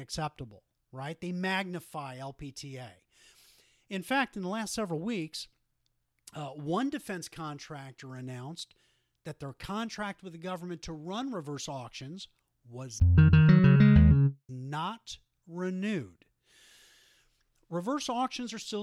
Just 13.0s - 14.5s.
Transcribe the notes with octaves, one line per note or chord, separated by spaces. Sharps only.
F2
D#3
D#3
F#3
C#3
G#3
D#2
C#3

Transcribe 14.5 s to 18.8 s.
not renewed. Reverse auctions are still